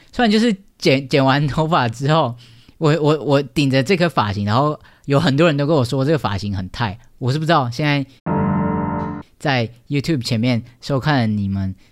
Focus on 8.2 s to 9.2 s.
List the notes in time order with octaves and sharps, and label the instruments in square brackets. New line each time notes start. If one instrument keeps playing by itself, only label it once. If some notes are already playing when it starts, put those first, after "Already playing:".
[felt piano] F1 G2 D3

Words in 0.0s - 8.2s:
虽然就是剪剪完头发之后，我我我顶着这颗发型，然后有很多人都跟我说这个发型很太，我是不知道现在